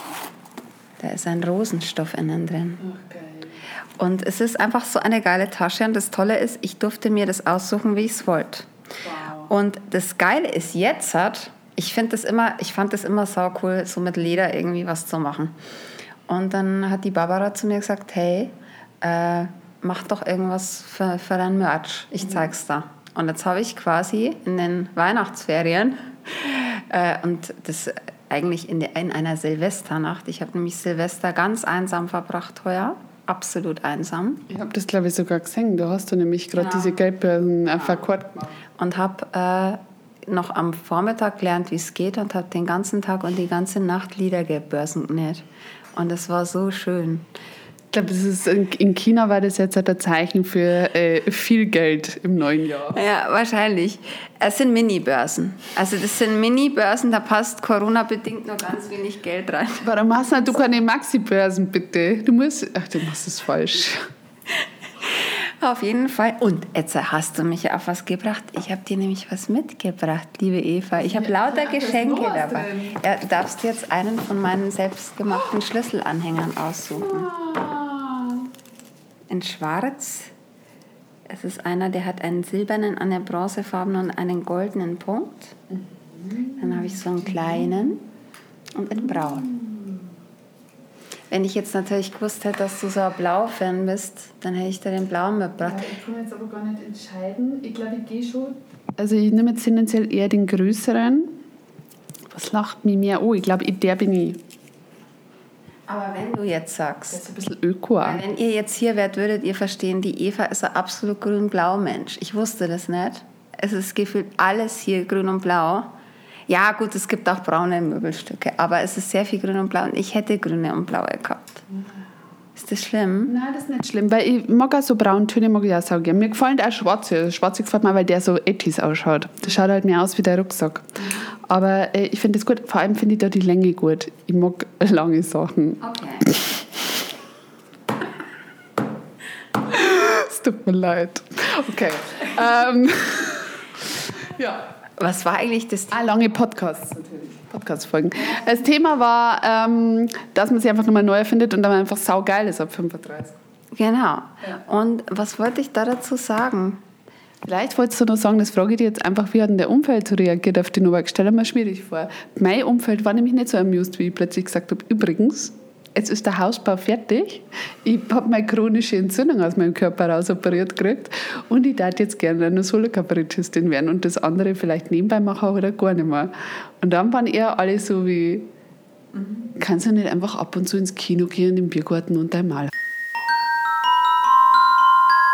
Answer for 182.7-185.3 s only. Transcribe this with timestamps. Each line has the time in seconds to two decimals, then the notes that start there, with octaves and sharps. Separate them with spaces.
182.73 A#6
183.15 A#5
183.29 G6
183.65 E6
183.84 B5
184.05 E6
184.24 C6
184.54 F6
184.78 C6
185.10 G#6